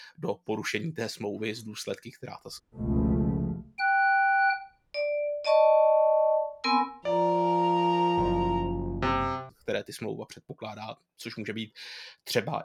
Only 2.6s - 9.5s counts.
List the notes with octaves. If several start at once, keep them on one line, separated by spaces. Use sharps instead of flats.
F1 C#2 B2 F3 A3
G5 F#6
D5
D5 D#5 A5 C#6
B3 C4 A#4 G#5 E6
F3 A#4 D5 A#5
F#1
C3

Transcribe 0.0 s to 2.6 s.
do porušení té smlouvy z důsledky, která ta,